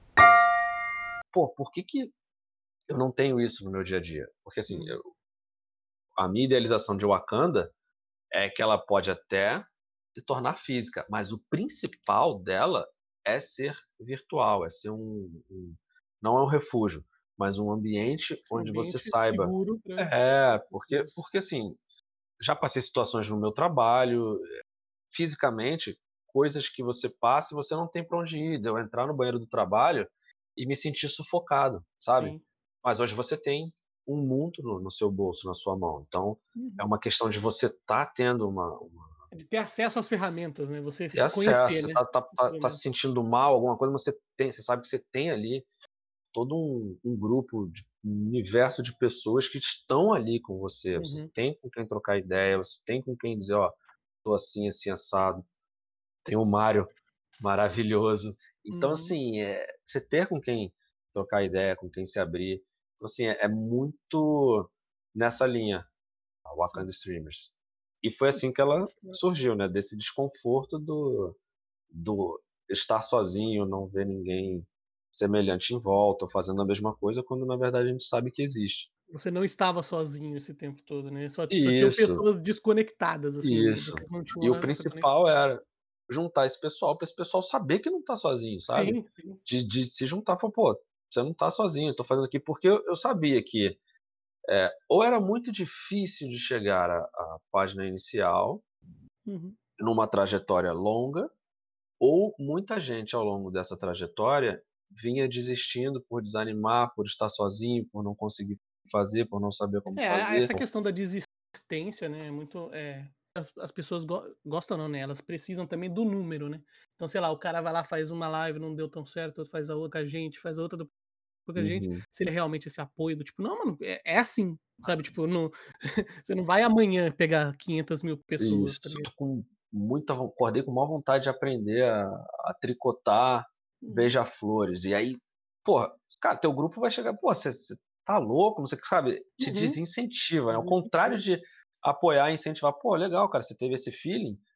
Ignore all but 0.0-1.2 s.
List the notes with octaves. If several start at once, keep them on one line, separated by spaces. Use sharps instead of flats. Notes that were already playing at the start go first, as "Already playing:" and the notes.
F5 D6 A#6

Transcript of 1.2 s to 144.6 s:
Pô, por que que eu não tenho isso no meu dia a dia. Porque, assim, eu, a minha idealização de Wakanda é que ela pode até se tornar física, mas o principal dela é ser virtual, é ser um, um não é um refúgio, mas um ambiente onde ambiente você saiba. É, porque, porque assim, já passei situações no meu trabalho, fisicamente, coisas que você passa e você não tem para onde ir. De eu entrar no banheiro do trabalho e me sentir sufocado, sabe? Sim. Mas hoje você tem um mundo no, no seu bolso, na sua mão. Então, uhum. é uma questão de você estar tá tendo uma, uma, De ter acesso às ferramentas, né? Você se acesso, conhecer, né? Tá, tá, tá, tá, se sentindo mal, alguma coisa, você tem, você sabe que você tem ali todo um, um grupo, de, um universo de pessoas que estão ali com você. Uhum. Você tem com quem trocar ideia, você tem com quem dizer, ó, tô assim, assim, assado. Tem o Mário, maravilhoso. Então, uhum. assim, é, você ter com quem trocar ideia, com quem se abrir. Então, assim, é, é muito nessa linha, a Wakanda Streamers. E foi assim que ela surgiu, né? Desse desconforto do, do estar sozinho, não ver ninguém semelhante em volta, fazendo a mesma coisa, quando na verdade a gente sabe que existe. Você não estava sozinho esse tempo todo, né? Só, só tinham pessoas desconectadas. Assim, né? Isso. E o principal era juntar esse pessoal para esse pessoal saber que não está sozinho, sabe? Sim, sim. De, de, se juntar e falar, pô, você não está sozinho, eu tô fazendo aqui porque eu, eu sabia que é, ou era muito difícil de chegar à, à página inicial, uhum. numa trajetória longa, ou muita gente ao longo dessa trajetória vinha desistindo por desanimar, por estar sozinho, por não conseguir fazer, por não saber como é, fazer. Essa questão da desistência, né, é muito é, as, as, pessoas go gostam não, né? Elas precisam também do número, né? Então, sei lá, o cara vai lá, faz uma live, não deu tão certo, faz a outra, a gente faz a outra pouca uhum. gente, se ele é realmente esse apoio do tipo, não, mano, é, é assim, sabe? Tipo, não, você não vai amanhã pegar 500 mil pessoas. Isso, tá com muita, acordei com maior vontade de aprender a, a tricotar. Beija-flores. E aí, porra, cara, teu grupo vai chegar, pô, você, tá louco, você sabe, te uhum. desincentiva, né? Ao contrário de apoiar e incentivar, pô, legal, cara, você teve esse feeling,